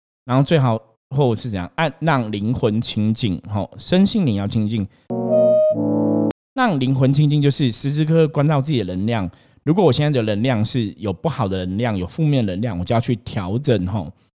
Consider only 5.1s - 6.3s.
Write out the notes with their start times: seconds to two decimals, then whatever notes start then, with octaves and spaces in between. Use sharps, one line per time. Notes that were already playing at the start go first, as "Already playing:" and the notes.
Already playing: B2 F#3 A#3
5.29 D#5
5.72 A2 E3 A3 D4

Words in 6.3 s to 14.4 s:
让灵魂清净，就是时时刻刻关照自己的能量。如果我现在的能量是有不好的能量，有负面能量，我就要去调整，吼。